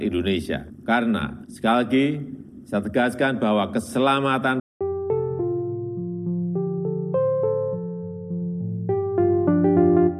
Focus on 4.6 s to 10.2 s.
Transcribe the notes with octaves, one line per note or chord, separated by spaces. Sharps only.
F2 G4
C3 A4
A2 F4
A2
F3
F3
D3 G4
D3 A4
A2 C5
A2 A4
F3
G2
F3
A2
G2 G4
G2 F4
F3 D4
G4
F2 F4
F4